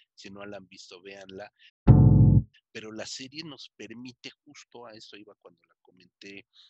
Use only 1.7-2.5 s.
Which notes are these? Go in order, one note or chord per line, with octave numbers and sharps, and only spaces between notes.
A#1 G#2 B2 D3